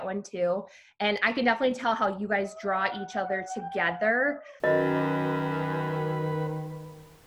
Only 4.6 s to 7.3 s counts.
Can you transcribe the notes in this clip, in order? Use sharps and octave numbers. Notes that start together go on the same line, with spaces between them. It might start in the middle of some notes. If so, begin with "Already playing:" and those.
F#2 D#3 B4 D#5